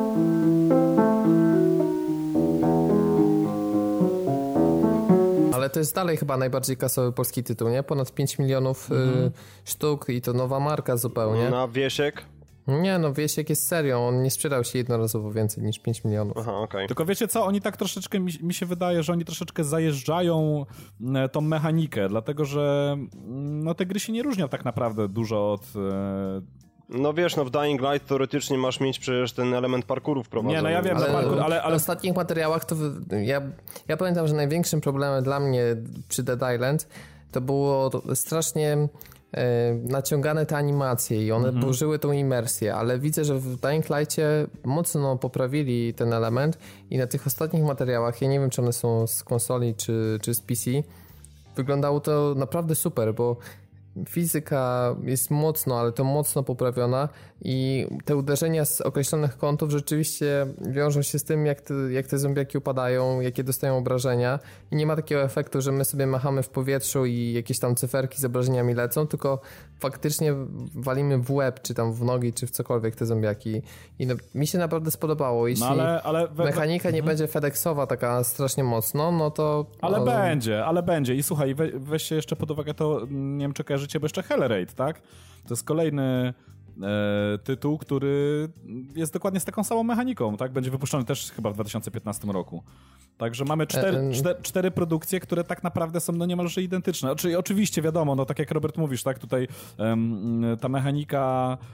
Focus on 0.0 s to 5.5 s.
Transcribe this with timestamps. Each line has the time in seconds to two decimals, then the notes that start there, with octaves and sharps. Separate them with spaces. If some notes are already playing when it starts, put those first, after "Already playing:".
Already playing: A3 C4
0.15 E3
0.42 E3
0.70 C4
0.97 A3
1.24 E3
1.53 F#4
1.80 D#4
2.07 D#3
2.35 E2
2.62 E2
2.89 G#3
3.17 D#3
3.44 G#2
3.73 G#2
4.00 F#3
4.27 C#3
4.55 E2
4.83 A3
5.09 F#3
5.37 D#3